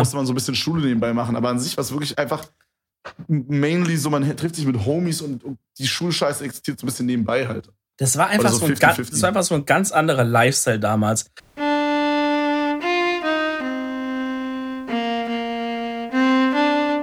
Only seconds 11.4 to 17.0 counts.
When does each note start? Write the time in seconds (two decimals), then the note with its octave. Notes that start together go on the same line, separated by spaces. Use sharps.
11.59 D4
12.82 F4
13.24 D#4
13.64 C4
14.89 A#3
15.30 A#3
16.12 C4
16.54 D4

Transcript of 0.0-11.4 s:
musste man so ein bisschen Schule nebenbei machen, aber an sich war es wirklich einfach mainly so, man trifft sich mit Homies und, und die Schulscheiße existiert so ein bisschen nebenbei halt. Das war einfach so so, ein, ganz, 50-50. das war einfach so ein ganz anderer Lifestyle damals.